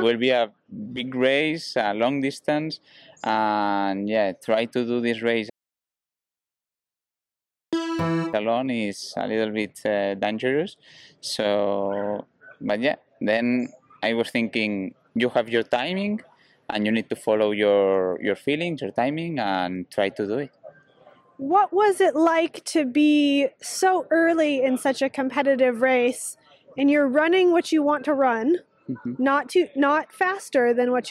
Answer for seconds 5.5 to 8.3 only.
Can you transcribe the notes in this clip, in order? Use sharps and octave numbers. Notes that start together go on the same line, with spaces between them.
E4
E3